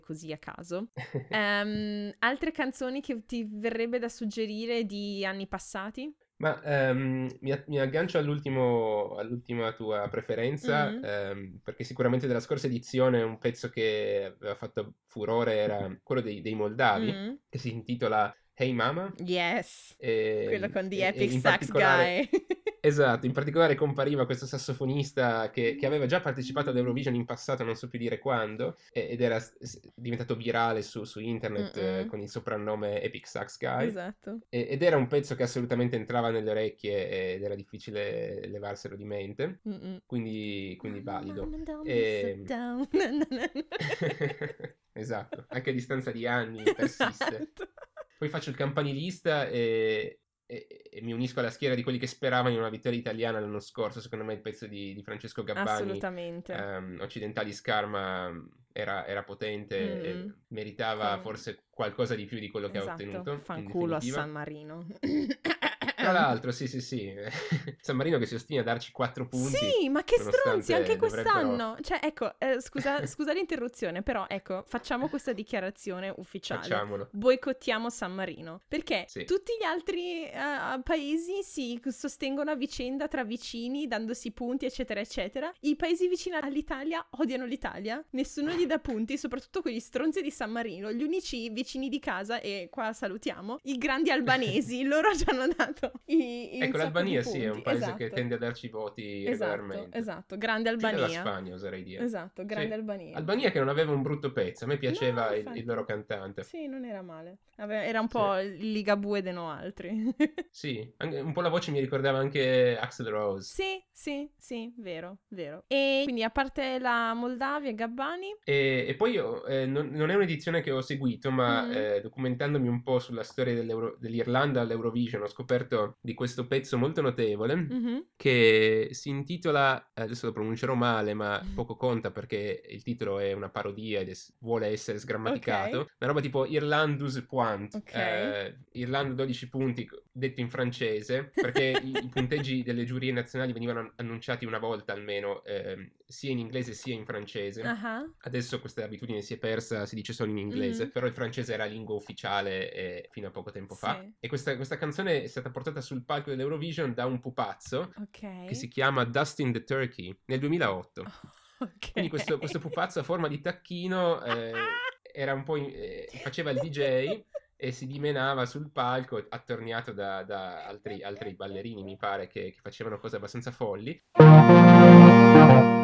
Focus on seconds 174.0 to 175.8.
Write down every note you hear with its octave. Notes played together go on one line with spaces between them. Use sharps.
A#2 D#3 G3 A#3 F4 A#4
F3
D#3
C3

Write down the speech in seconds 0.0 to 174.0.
così a caso, ehm, altre canzoni che ti verrebbe da suggerire di anni passati? Ma ehm, mi, mi aggancio all'ultimo- all'ultima tua preferenza, Mhm. ehm, perché sicuramente della scorsa edizione un pezzo che aveva fatto furore era quello dei, dei Moldavi, Mm. che si intitola Hey Mama. Yes. e- Quello con The Epic Sax Guy. Esatto, in particolare compariva questo sassofonista che, che aveva già partecipato ad Eurovision in passato, non so più dire quando, ed era diventato virale su, su internet eh, con il soprannome Epic Sax Guy. Esatto. E- Ed era un pezzo che assolutamente entrava nelle orecchie ed era difficile levarselo di mente, Mm-mm. quindi, quindi valido. E- down. Esatto, anche a distanza di anni persiste. Esatto. Poi faccio il campanilista e, e- e mi unisco alla schiera di quelli che speravano in una vittoria italiana l'anno scorso. Secondo me il pezzo di, di Francesco Gabbani, Assolutamente. ehm, Occidentali Scarma, era, era potente e Mm. meritava Con- forse qualcosa di più di quello che ha esatto. ottenuto. in Fanculo a. San Marino. Tra l'altro, sì, sì, sì. San Marino che si ostina a darci 4 punti. Sì, ma che stronzi anche dovrebbero- quest'anno. Cioè, ecco, eh, scusa, scusa l'interruzione, però ecco, facciamo questa dichiarazione ufficiale. Facciamolo. Boicottiamo San Marino perché Sì. tutti gli altri eh, paesi si sostengono a vicenda tra vicini, dandosi punti, eccetera, eccetera. I paesi vicini all'Italia odiano l'Italia, nessuno gli dà punti, soprattutto quegli stronzi di San Marino. Gli unici vicini di casa, e qua salutiamo, i grandi albanesi, loro ci hanno dato i, Ecco, l'Albania sì, è un paese che Esatto. tende a darci voti Esatto, regolarmente. esatto, grande Più Albania. Spagna, oserei dire. Esatto, grande Sì. Albania. Albania che non aveva un brutto pezzo, a me piaceva No, il, il loro cantante. Sì, non era male. Era un po' il Ligabue de no altri. Sì, un po' la voce mi ricordava anche Axel Rose. sì, sì, sì, vero, vero. E quindi a parte la Moldavia e Gabbani, E, e poi io, eh, non, non è un'edizione che ho seguito, ma Mm. eh, documentandomi un po' sulla storia dell'Irlanda all'Eurovision ho scoperto di questo pezzo molto notevole Mhm. che si intitola, adesso lo pronuncerò male, ma Mm. poco conta perché il titolo è una parodia ed es- vuole essere sgrammaticato. Ok. Una roba tipo Irlandus Point, Ok. eh, Irlanda 12 punti, detto in francese, perché i, i punteggi delle giurie nazionali venivano annunciati una volta almeno, ehm, sia in inglese sia in francese. Ah, Adesso questa abitudine si è persa, si dice solo in inglese, Mhm. però il francese era lingua ufficiale eh, fino a poco tempo fa. Sì. E questa, questa canzone è stata portata sul palco dell'Eurovision da un pupazzo ok. che si chiama Dustin the Turkey nel 2008. Ok. Quindi questo, questo pupazzo a forma di tacchino eh, era un po' in- eh, faceva il DJ e si dimenava sul palco attorniato da, da altri, altri ballerini, mi pare, che, che facevano cose abbastanza folli.